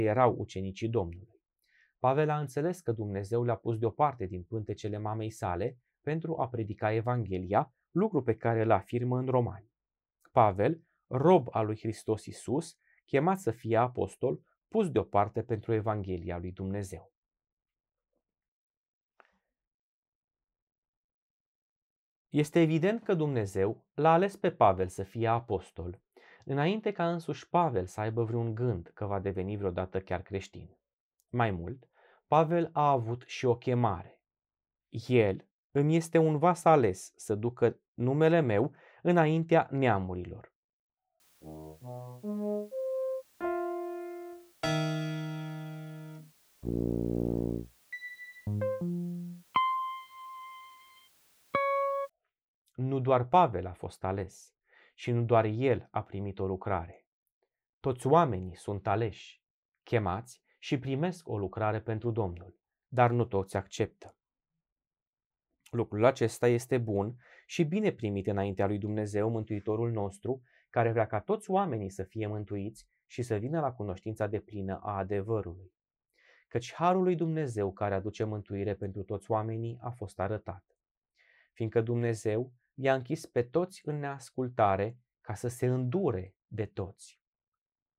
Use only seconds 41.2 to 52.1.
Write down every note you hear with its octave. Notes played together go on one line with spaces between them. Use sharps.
D#2
B2
G#3
C5
F4 E5
D#3 E5
A#1
B6
G#2
C5
F3
C6
C#5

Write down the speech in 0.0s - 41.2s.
erau ucenicii Domnului. Pavel a înțeles că Dumnezeu le-a pus deoparte din pântecele mamei sale pentru a predica Evanghelia, lucru pe care îl afirmă în Romani. Pavel, rob al lui Hristos Isus, chemat să fie apostol, pus deoparte pentru Evanghelia lui Dumnezeu. Este evident că Dumnezeu l-a ales pe Pavel să fie apostol, înainte ca însuși Pavel să aibă vreun gând că va deveni vreodată chiar creștin. Mai mult, Pavel a avut și o chemare. El îmi este un vas ales să ducă numele meu înaintea neamurilor.